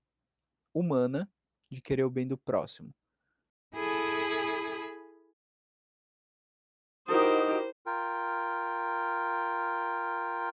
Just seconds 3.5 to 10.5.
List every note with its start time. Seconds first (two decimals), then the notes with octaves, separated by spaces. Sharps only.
3.74 E4 G#4 A4 G#5 B5 D#6
7.08 D#4 E4 F#4 G4 A#4 C5 D#6
7.86 F4 A#4 G5